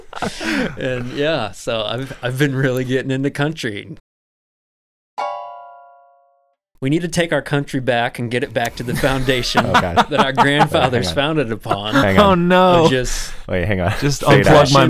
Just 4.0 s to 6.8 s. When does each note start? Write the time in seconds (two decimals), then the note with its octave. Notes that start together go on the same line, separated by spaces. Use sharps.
5.18 C#5 D5 F5 G5 G#5 B5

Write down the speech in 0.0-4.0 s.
and yeah, so I've I've been really getting into country.